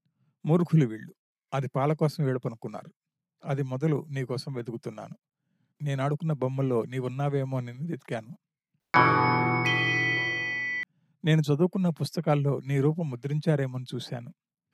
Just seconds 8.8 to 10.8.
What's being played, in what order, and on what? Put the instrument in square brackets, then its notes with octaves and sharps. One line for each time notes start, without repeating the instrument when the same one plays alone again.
[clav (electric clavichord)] G1 B2 E3 [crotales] C#7
[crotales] B6 D#7 G7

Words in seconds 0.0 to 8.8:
మూర్ఖులు వీళ్ళు. అది పాల కోసం ఏడుపనుకున్నారు అది మొదలు నీకోసం వెతుకుతున్నాను. నేను ఆడుకున్న బొమ్మల్లో నీవున్నావేమో నేను వెతికాను.